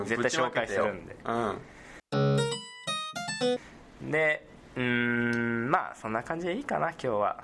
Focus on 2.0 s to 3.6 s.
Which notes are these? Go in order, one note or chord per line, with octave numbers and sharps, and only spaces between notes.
C#2
A#4
B5
D#5
F5
A5
B3